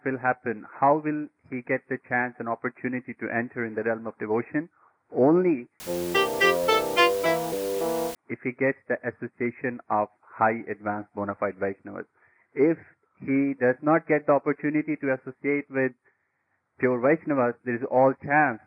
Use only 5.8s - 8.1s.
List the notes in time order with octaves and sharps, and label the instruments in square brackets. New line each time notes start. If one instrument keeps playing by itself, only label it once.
[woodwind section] F2
[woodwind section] C3 E3 A#3 D4 [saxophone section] G4
[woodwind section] F2 [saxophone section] G4
[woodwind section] C3 E3 A#3 D4 [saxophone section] A4
[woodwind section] G2 [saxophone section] F4
[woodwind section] E3 A#3 [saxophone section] E4
[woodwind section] G2
E3 A#3